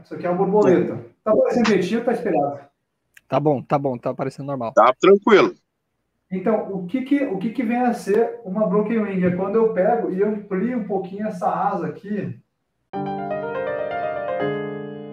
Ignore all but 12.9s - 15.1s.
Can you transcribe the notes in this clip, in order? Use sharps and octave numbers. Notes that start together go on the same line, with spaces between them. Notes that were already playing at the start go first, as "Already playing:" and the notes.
D3 G3 G5
G5
F5
D#5
A#4
C5
D5
D#5
F5
D#5
D5
C5
D3 G#3 G#4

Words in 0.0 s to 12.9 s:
Isso aqui é a borboleta. Tá aparecendo retinho tá esperado? Tá bom, tá bom, tá aparecendo normal. Tá tranquilo. Então, o que que, o que que vem a ser uma broken wing? É quando eu pego e amplio um pouquinho essa asa aqui,